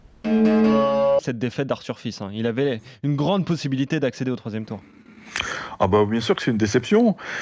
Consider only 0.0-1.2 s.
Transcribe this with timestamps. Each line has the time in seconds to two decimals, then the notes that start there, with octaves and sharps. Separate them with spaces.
0.24 G#2 A3
0.45 G#2
0.64 C#3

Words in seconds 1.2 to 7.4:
cette défaite d'Arthur Fils. hein. Il avait une grande possibilité d'accéder au troisième tour. Ah bah bien sûr que c'est une déception.